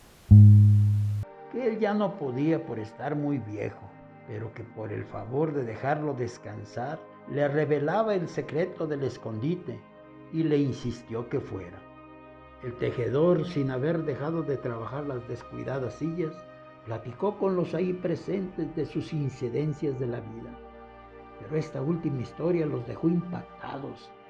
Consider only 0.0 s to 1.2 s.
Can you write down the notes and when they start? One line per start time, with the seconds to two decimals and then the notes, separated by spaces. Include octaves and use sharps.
0.31 G#2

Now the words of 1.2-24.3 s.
que él ya no podía por estar muy viejo, pero que por el favor de dejarlo descansar, le revelaba el secreto del escondite y le insistió que fuera. El tejedor, sin haber dejado de trabajar las descuidadas sillas, Platicó con los ahí presentes de sus incidencias de la vida. Pero esta última historia los dejó impactados